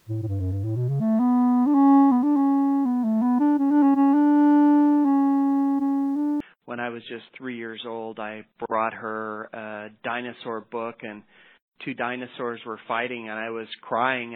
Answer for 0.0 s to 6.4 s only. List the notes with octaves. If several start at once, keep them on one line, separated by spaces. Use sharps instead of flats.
A2
A2
G2
F#2
G2
A2
B2
C#3
A3
B3
D4
C#4
B3
D4
C#4
B3
A3
B3
D4
C#4
D4
C#4
C#4
D4
C#4
C#4
D4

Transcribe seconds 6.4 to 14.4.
when I was just three years old, I brought her a dinosaur book and two dinosaurs were fighting and I was crying